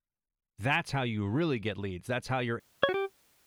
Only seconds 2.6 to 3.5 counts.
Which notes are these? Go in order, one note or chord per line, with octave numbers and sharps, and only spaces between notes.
C#5
F#4
G4